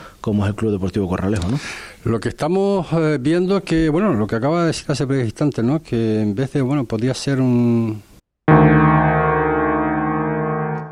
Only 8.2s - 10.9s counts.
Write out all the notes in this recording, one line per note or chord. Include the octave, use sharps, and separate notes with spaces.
D2 D#3